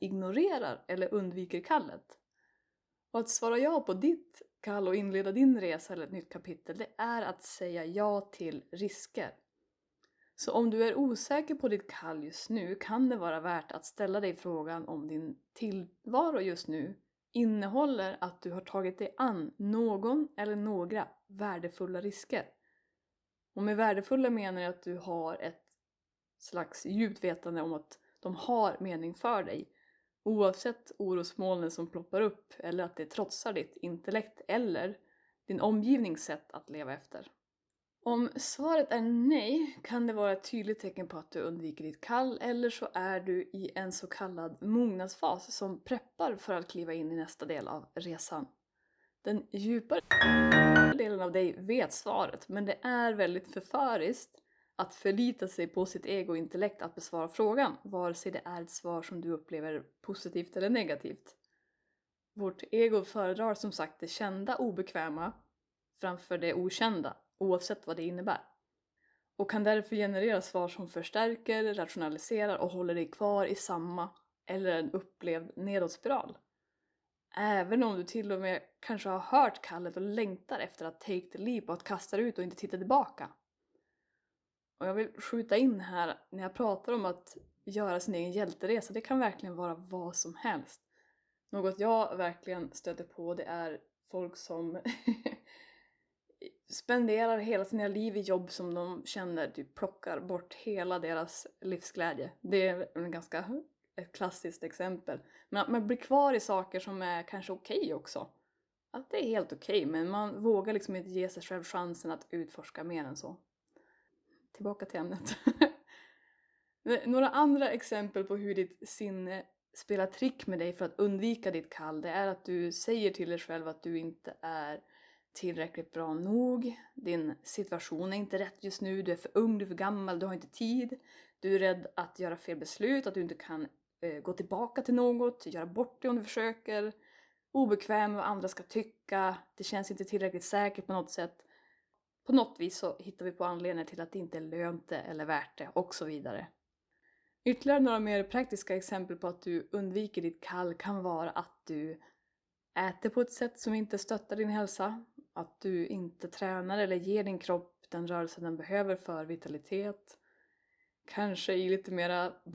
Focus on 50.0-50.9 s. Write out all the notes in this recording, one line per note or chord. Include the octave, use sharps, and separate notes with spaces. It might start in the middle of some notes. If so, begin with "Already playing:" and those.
A#6
D#2 G#6
D#3 A#6
F#6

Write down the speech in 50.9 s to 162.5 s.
delen av dig vet svaret men det är väldigt förföriskt att förlita sig på sitt egointellekt att besvara frågan, vare sig det är ett svar som du upplever positivt eller negativt. Vårt ego föredrar som sagt det kända obekväma framför det okända, oavsett vad det innebär. Och kan därför generera svar som förstärker, rationaliserar och håller dig kvar i samma eller en upplevd nedåtspiral. Även om du till och med kanske har hört kallet och längtar efter att take the leap och att kasta ut och inte titta tillbaka. Och jag vill skjuta in här, när jag pratar om att göra sin egen hjälteresa, det kan verkligen vara vad som helst. Något jag verkligen stöter på det är folk som spenderar hela sina liv i jobb som de känner typ plockar bort hela deras livsglädje. Det är en ganska ett klassiskt exempel. Men att man blir kvar i saker som är kanske okej okay också. Att det är helt okej, okay, men man vågar liksom inte ge sig själv chansen att utforska mer än så. Tillbaka till ämnet. Några andra exempel på hur ditt sinne spelar trick med dig för att undvika ditt kall, det är att du säger till dig själv att du inte är tillräckligt bra nog, din situation är inte rätt just nu, du är för ung, du är för gammal, du har inte tid, du är rädd att göra fel beslut, att du inte kan eh, gå tillbaka till något, göra bort det om du försöker, obekväm med vad andra ska tycka, det känns inte tillräckligt säkert på något sätt. På något vis så hittar vi på anledningar till att det inte är lönt det eller värt det och så vidare. Ytterligare några mer praktiska exempel på att du undviker ditt kall kan vara att du äter på ett sätt som inte stöttar din hälsa, att du inte tränar eller ger din kropp den rörelse den behöver för vitalitet. Kanske i lite mera